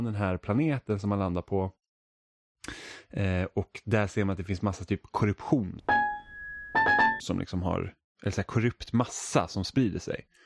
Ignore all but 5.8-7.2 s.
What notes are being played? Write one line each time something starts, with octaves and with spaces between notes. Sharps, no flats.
G#5 G#6
A5 A6
G#5 G#6
A5 A6